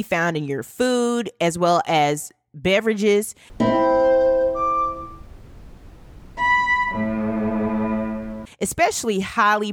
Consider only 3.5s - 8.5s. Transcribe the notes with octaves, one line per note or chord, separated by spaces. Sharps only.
C4 E4 C5
D6
B5
A2